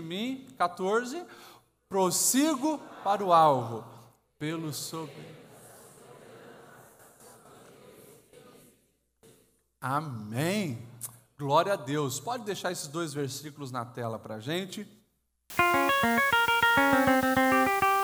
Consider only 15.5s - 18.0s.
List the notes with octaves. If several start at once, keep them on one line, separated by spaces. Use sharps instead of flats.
F4
C#4
C#5
A#3
C#5
A#4
A#4
A#4
C#4
C4
C4
C4
C4
G4
G4
G4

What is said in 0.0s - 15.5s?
mim, 14, prossigo para o alvo, pelo sobre. Amém. Glória a Deus. Pode deixar esses dois versículos na tela para a gente.